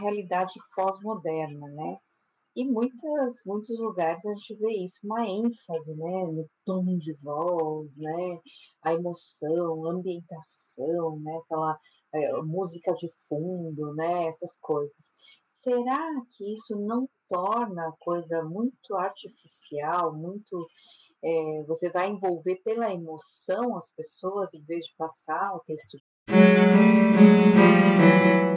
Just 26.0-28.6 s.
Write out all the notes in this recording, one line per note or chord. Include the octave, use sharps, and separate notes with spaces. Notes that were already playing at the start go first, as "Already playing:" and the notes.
F#3 G#3
G3 A3
F#3 G#3
F3 G3
E3 F#3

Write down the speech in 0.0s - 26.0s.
realidade pós-moderna, né? E muitas, muitos lugares a gente vê isso, uma ênfase, né, no tom de voz, né, a emoção, a ambientação, né, aquela é, música de fundo, né, essas coisas. Será que isso não torna a coisa muito artificial, muito é, você vai envolver pela emoção as pessoas em vez de passar o texto